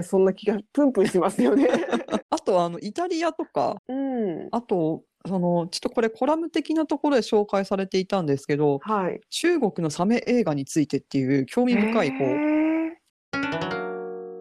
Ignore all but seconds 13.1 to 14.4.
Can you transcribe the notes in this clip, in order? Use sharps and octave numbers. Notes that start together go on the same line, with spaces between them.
C#4
D4
E3
F#3
A#3